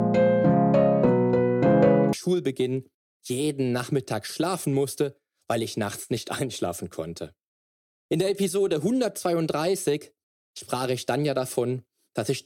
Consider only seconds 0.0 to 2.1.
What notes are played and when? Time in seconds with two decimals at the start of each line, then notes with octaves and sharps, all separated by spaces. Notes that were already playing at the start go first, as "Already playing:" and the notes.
Already playing: A#2 F3 G#3
0.14 C5
0.44 C#3 F3 G#3
0.74 C#5 D#5
1.03 B2 F#3 B4
1.33 B4
1.62 C#3 E3 G#3 C5
1.82 B4 C#5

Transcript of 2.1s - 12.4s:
Schulbeginn jeden Nachmittag schlafen musste, weil ich nachts nicht einschlafen konnte. In der Episode 132 sprach ich dann ja davon, dass ich